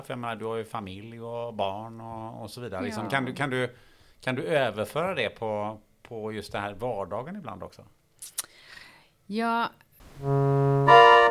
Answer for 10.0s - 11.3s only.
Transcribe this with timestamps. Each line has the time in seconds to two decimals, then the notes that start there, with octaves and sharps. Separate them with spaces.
10.18 C#3
10.87 F4 A#4 D5 F5 A#5 B5